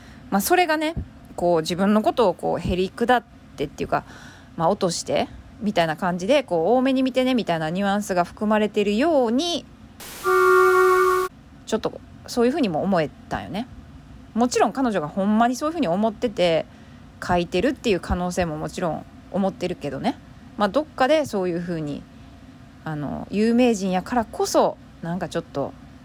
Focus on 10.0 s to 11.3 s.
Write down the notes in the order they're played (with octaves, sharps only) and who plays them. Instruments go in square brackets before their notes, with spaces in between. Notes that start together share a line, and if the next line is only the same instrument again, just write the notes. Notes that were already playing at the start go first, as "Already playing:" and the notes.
[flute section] F#4 D6 F6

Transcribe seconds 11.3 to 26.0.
ちょっとそういうふうにも思えたんよね。もちろん彼女がほんまにそういうふうに思ってて書いてるっていう可能性ももちろん思ってるけどね、まあ、どっかでそういうふうにあの有名人やからこそなんかちょっと